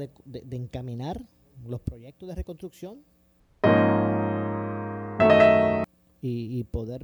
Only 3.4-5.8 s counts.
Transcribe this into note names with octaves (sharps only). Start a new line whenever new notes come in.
G#2 F3 A#3 C#4 D#5
F#2 D#3 F#3 A3 E5
D#5
E5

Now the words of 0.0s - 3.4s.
de, encaminar los proyectos de reconstrucción